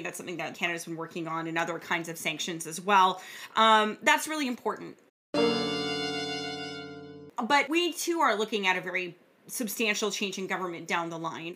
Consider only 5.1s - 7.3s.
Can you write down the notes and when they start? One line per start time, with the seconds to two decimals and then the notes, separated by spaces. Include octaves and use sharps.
5.34 F#2 D3 A#3 B3 D4 F5 F#5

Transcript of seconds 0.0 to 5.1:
That's something that Canada's been working on and other kinds of sanctions as well. Um, that's really important.